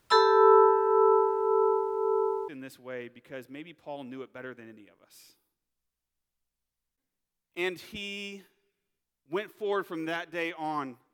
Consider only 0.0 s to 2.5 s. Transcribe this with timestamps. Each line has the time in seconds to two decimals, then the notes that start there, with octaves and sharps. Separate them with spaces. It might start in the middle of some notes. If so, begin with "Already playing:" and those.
0.10 G4 A4 A5 B5 E6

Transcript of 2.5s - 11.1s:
in this way because maybe Paul knew it better than any of us. And he went forward from that day on